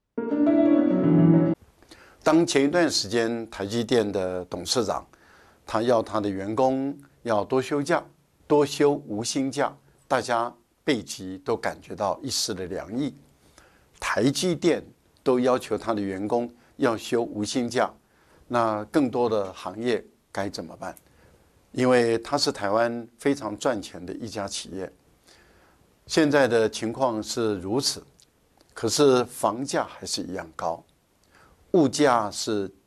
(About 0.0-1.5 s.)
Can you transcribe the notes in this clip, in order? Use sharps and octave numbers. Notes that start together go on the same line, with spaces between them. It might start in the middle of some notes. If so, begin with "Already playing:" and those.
A#3
D4
E4
D4
C#4
B3
F#3
D3
E3
E3
F#3